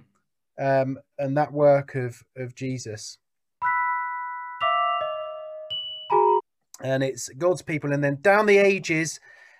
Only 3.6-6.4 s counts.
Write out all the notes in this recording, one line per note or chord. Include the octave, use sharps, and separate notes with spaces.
B5 E6 F#6 B6
E5 F5 D6 E6 B6 F7
D#5
F#7
F#4 G#4 G#5 A#5 B5